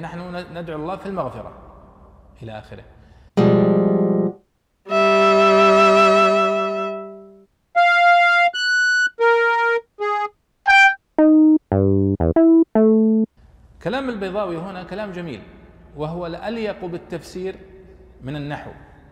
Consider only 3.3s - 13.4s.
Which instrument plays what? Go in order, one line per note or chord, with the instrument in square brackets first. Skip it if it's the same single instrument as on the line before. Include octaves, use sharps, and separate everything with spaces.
[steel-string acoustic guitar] B2 F3 G3 G#3
[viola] G3 E5
[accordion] F5
F#6
A#4
G#4
[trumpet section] G5
[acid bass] D#4
G2
E2
E4
A3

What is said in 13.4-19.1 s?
كلام البيضاوي هنا كلام جميل. وهو الأليق بالتفسير من النحو.